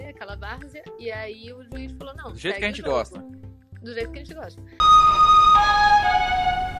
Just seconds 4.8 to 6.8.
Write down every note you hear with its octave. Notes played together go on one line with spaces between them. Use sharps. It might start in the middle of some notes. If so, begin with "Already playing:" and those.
Already playing: D#6
D#6
G#5
F#5